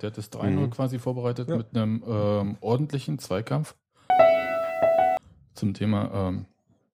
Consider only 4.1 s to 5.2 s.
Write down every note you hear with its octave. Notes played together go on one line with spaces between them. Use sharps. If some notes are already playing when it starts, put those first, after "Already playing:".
Already playing: F#5
E5
E5
F#5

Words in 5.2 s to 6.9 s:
zum Thema ähm,